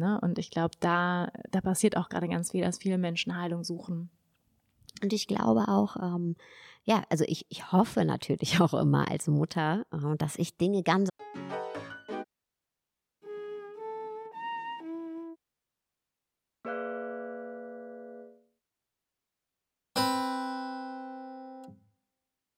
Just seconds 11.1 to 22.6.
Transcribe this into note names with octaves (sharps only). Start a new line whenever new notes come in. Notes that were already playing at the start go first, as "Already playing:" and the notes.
G#4
C#3 F#3 C#4
G4 A4 B4 D#5 F#5 A#5
A1 C#5
F#6
G#3 B3 D#4 F#4 G4 G5
G#4
A4
A#5
E4
A#3 G#4 B4 D5 F5 F#6
C4 B4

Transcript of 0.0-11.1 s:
Ne? Und ich glaube, da, da passiert auch gerade ganz viel, dass viele Menschen Heilung suchen. Und ich glaube auch, ähm, ja, also ich, ich hoffe natürlich auch immer als Mutter, äh, dass ich Dinge ganz